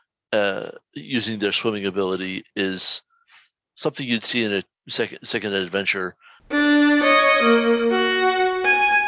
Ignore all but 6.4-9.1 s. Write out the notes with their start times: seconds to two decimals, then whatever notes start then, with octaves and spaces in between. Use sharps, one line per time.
6.52 D4
7.03 C#5 D#5
7.43 A#3
7.91 F#4
8.65 G#5